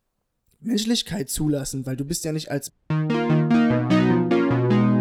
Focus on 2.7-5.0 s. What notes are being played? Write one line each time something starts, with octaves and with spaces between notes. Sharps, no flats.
D#3
A#3 F4
D#3
A#3 D#4
B2
F#3 B3 D#4
F3
A#3 C#4 F4
B2
G#3 D#4